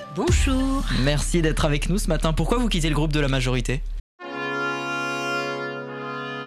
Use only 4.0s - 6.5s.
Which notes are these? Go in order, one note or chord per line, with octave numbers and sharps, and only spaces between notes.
C#3 G#3 B3 C#4 F4
F4 G#4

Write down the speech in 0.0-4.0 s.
Bonjour. Merci d'être avec nous ce matin. Pourquoi vous quittez le groupe de la majorité